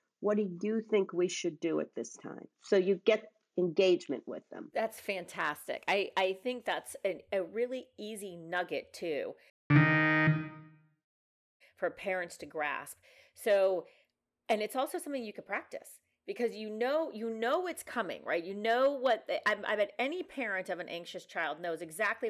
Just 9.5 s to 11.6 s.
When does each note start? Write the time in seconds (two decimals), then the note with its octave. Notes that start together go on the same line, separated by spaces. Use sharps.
9.70 D3
9.76 D#3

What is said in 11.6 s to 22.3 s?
for parents to grasp. So, and it's also something you could practice because you know you know it's coming right? You know what the, I, I bet any parent of an anxious child knows exactly